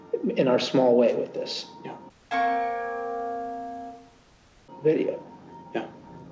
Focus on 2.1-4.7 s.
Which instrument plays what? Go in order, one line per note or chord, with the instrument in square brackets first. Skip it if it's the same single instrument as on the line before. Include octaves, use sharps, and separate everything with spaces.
[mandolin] A#3 C4 A#4 C#6